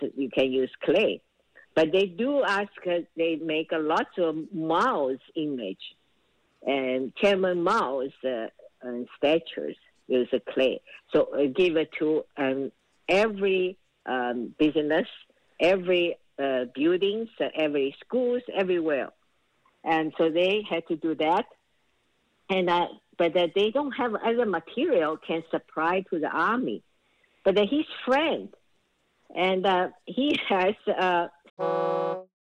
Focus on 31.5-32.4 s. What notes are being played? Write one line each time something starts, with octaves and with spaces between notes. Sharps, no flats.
E3 F#3